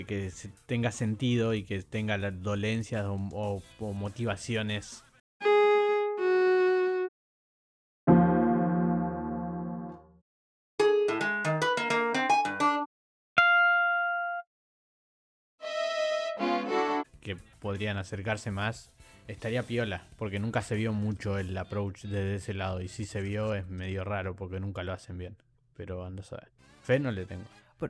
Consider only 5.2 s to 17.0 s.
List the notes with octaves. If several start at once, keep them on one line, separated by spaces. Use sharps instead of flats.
G#4
F#4
D#2 F3
G#4
A2
G#3
D#3
B4
A#3
A#3
C4
G#5
G2
D4
F5
D#5 E5
G#3 B3 C#4 F4
D4 E4 F#4 A4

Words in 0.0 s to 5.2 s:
que se tenga sentido y que tenga las dolencias o, o- o motivaciones